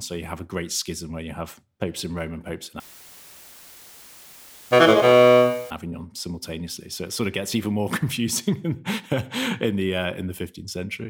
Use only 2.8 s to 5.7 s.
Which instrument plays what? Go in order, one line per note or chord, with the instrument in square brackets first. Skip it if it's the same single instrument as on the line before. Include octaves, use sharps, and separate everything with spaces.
[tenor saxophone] B2
E3
A2
G#3
B2